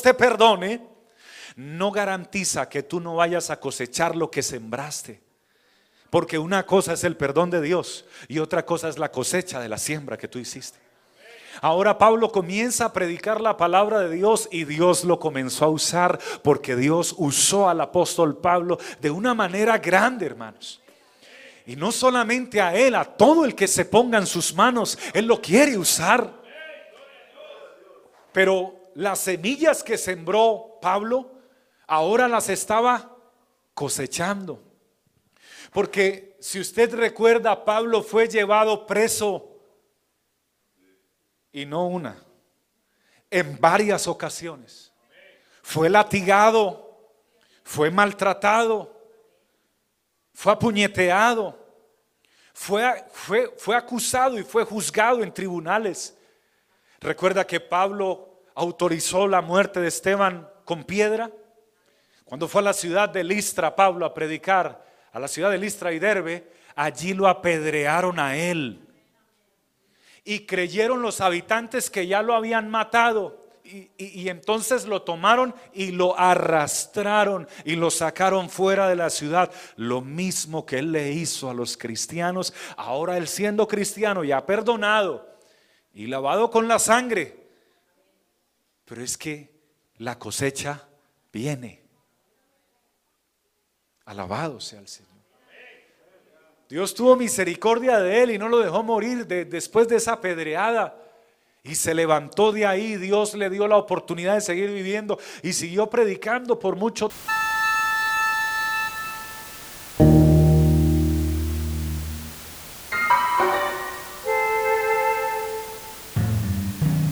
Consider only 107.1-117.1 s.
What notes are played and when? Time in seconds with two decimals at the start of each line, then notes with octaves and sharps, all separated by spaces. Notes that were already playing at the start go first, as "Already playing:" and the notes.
107.28 A5 E6
110.00 D#2 A#2 D#3
112.92 D#6 F6 A#6 C7
113.10 B5 D6 E6 G6 C#7
113.38 F#4 D5 G5 A#5 C6
113.53 D5 A#6
114.24 A4 C5 G#5
116.16 F2 A2
116.43 G2
116.81 D#3 F3 F#3 C#4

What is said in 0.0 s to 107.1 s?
te perdone, no garantiza que tú no vayas a cosechar lo que sembraste. Porque una cosa es el perdón de Dios y otra cosa es la cosecha de la siembra que tú hiciste. Ahora Pablo comienza a predicar la palabra de Dios y Dios lo comenzó a usar porque Dios usó al apóstol Pablo de una manera grande, hermanos. Y no solamente a Él, a todo el que se ponga en sus manos, Él lo quiere usar. Pero las semillas que sembró Pablo, ahora las estaba cosechando. Porque si usted recuerda, Pablo fue llevado preso y no una, en varias ocasiones. Fue latigado, fue maltratado, fue apuñeteado, fue, fue, fue acusado y fue juzgado en tribunales. Recuerda que Pablo autorizó la muerte de Esteban con piedra. Cuando fue a la ciudad de Listra, Pablo, a predicar, a la ciudad de Listra y Derbe, allí lo apedrearon a él. Y creyeron los habitantes que ya lo habían matado y, entonces lo tomaron y lo arrastraron y lo sacaron fuera de la ciudad. Lo mismo que él le hizo a los cristianos. Ahora él siendo cristiano ya perdonado y lavado con la sangre. Pero es que la cosecha viene. Alabado sea el Señor. Dios tuvo misericordia de él y no lo dejó morir después de esa pedreada. Y se levantó de ahí, Dios le dio la oportunidad de seguir viviendo y siguió predicando por mucho